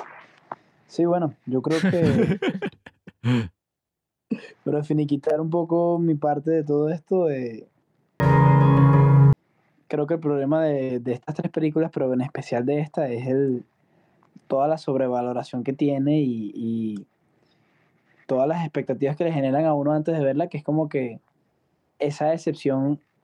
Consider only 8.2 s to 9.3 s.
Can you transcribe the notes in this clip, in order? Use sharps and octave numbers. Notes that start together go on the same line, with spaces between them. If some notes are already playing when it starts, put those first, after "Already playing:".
Already playing: E2 C#3 G#4 A#4
G#3
G#3
C#4
C#3
C#3